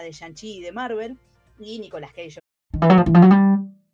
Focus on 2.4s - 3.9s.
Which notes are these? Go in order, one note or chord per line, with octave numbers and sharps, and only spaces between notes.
D#3
E3
F#3
F3
E3
F3
F#3
G3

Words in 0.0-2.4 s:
de Shang-Chi y de Marvel, y Nicolas Cage,